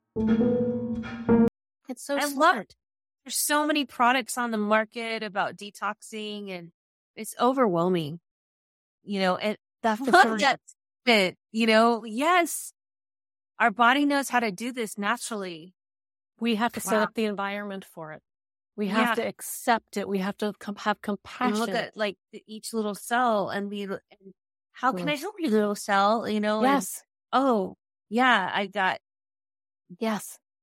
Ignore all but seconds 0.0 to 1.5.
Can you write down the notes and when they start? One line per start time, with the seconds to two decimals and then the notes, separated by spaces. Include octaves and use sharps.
0.16 A3
0.28 A#3
0.40 B3
1.29 A#3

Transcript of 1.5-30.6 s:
It's so I smart. Love, there's so many products on the market about detoxing and it's overwhelming. You know, and that's the it. You know, yes, our body knows how to do this naturally. We have to wow. set up the environment for it. We have yeah. to accept it. We have to com- have compassion. And look at like each little cell and be, and how can mm. I help you, little cell? You know? Yes. And, oh, yeah, I got, yes,